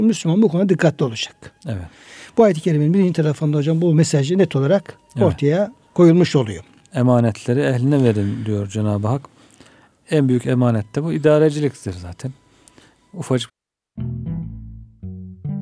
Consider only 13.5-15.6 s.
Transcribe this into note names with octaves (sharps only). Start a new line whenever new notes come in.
E1 D#2 B2 A3
G1 E3
A1
F#2
D3 G3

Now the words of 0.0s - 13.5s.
Müslüman bu konuda dikkatli olacak. Evet. Bu ayet-i kerimenin birinci tarafında hocam bu mesajı net olarak evet. ortaya koyulmuş oluyor. Emanetleri ehline verin diyor Cenab-ı Hak. En büyük emanet de bu idareciliktir zaten. Ufacık